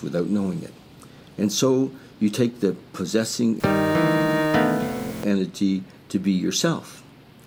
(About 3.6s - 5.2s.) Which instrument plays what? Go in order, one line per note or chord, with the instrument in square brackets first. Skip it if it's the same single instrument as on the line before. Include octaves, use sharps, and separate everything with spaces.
[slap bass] G2 [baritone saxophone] D#3 [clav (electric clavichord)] G3
[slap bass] D3 G3 A3 [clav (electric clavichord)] E3
[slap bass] E1 A1 D4 [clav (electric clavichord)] A3 B3 F5
[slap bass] F1 D2 A2